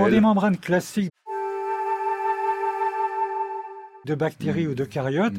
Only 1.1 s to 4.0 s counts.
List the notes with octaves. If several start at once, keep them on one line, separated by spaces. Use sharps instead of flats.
G4 A4 G5 A5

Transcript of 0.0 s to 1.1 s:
Pour des membranes classiques